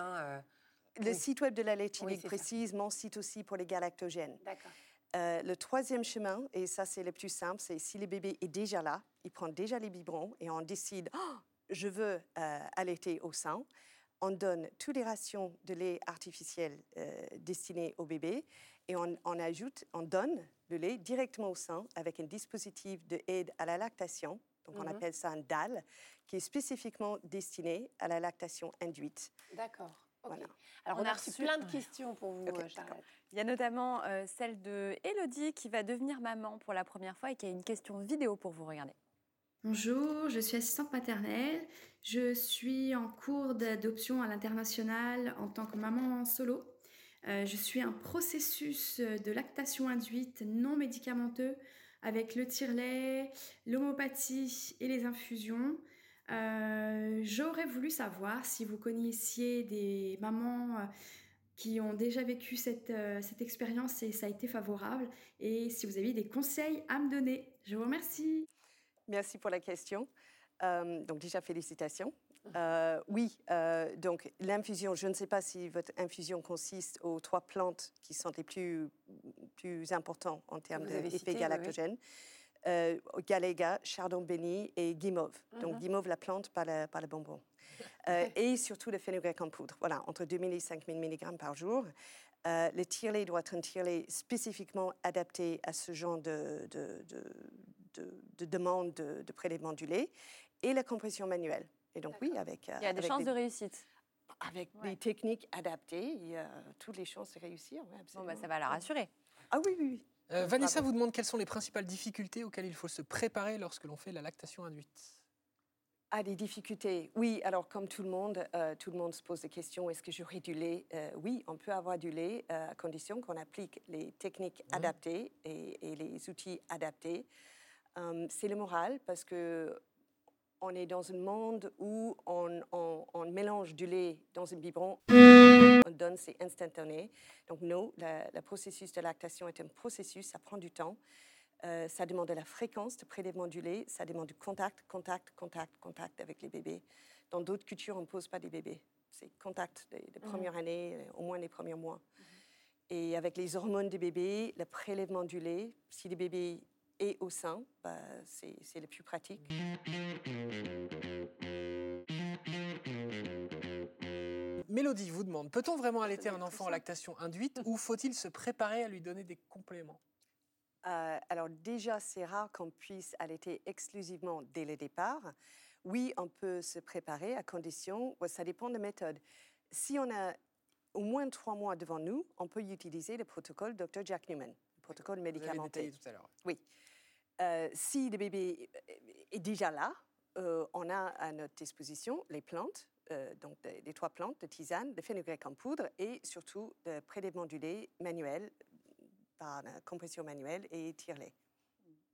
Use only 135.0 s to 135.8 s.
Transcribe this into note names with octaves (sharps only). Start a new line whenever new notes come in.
B3